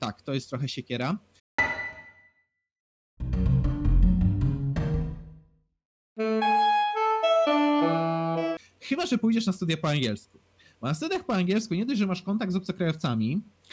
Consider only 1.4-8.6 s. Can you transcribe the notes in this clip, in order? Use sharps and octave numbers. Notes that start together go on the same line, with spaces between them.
B6
B1
F#2
C3
D4
F1
F#3
G2
C#3
D#3
B3
A3
G#5
A4
E5
D4
E3
E4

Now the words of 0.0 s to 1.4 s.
tak, to jest trochę siekiera.